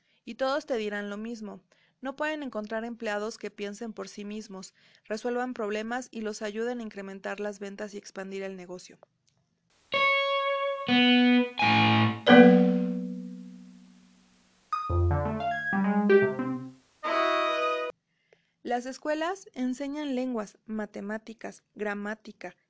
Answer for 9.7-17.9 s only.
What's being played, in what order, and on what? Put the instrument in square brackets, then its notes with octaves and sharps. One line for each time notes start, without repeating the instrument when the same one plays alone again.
[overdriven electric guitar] C#5
B3
A2 G#5
[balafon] F#3 A#3 B3 A4 B4 D5
[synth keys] D#6
F2
D3
A3
F5
G#6
G3
G#3
G4
C3
C4
[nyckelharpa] E4 F#4 [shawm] D#5
[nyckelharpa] B4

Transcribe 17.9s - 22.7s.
Las escuelas enseñan lenguas, matemáticas, gramática,